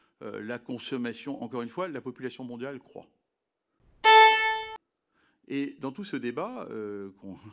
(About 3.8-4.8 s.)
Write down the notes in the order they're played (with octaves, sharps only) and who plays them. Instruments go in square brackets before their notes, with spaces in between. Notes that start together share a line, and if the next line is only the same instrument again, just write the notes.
[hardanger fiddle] A4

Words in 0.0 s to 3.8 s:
Euh, la consommation, encore une fois, la population mondiale croît.